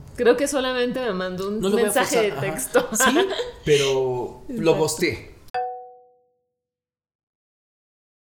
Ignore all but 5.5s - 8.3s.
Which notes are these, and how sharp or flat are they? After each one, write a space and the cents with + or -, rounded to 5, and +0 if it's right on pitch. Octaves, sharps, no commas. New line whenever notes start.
B4 +0 F#5 +10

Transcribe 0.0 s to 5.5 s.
Creo que solamente me mandó un No mensaje de ajá. texto. Sí, pero lo Exacto.